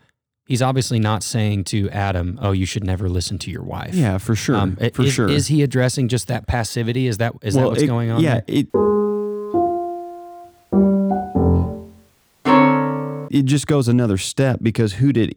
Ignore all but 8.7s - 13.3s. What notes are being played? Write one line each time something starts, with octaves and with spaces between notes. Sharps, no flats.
G#3
F4
G3
F#5
F1
D3 C4 A#4 C#5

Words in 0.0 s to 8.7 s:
he's obviously not saying to Adam, "Oh, you should never listen to your wife." Yeah, for sure. Um, for is, sure. is he addressing just that passivity? Is that is that what's it- going on? Yeah, it,